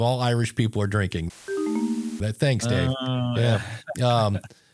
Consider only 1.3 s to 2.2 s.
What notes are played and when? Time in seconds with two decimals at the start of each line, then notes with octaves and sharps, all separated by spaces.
1.48 G4
1.57 D#4
1.66 A3
1.76 A#3